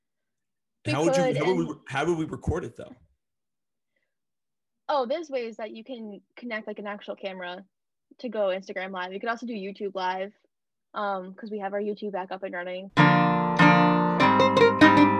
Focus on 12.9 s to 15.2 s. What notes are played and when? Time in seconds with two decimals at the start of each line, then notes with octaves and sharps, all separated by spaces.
12.97 D3 F3 A#3 D4
13.59 D3 F3 A#3 D4
14.20 G#2 G3 C4 D5
14.40 C5
14.57 C5
14.61 A#4
14.81 G#2 G3 C4 D#4
14.97 D4